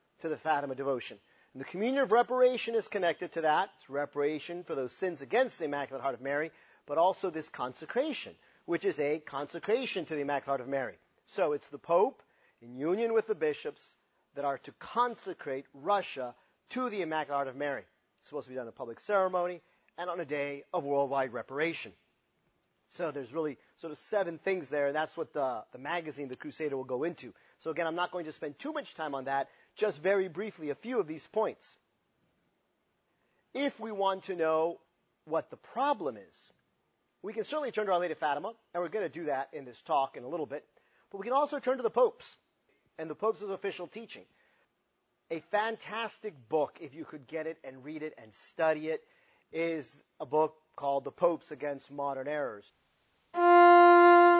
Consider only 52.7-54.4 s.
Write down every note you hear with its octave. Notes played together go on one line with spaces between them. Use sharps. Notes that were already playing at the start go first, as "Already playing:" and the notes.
F4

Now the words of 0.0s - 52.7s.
to the Fatima devotion. And the communion of reparation is connected to that. It's reparation for those sins against the Immaculate Heart of Mary, but also this consecration, which is a consecration to the Immaculate Heart of Mary. So it's the Pope, in union with the bishops, that are to consecrate Russia to the Immaculate Heart of Mary. It's supposed to be done in a public ceremony and on a day of worldwide reparation. So there's really sort of seven things there, and that's what the, the magazine, The Crusader, will go into. So again, I'm not going to spend too much time on that, just very briefly, a few of these points. If we want to know what the problem is, we can certainly turn to Our Lady Fatima, and we're going to do that in this talk in a little bit, but we can also turn to the popes, and the popes' official teaching. A fantastic book, if you could get it and read it and study it, is a book called The Popes Against Modern Errors.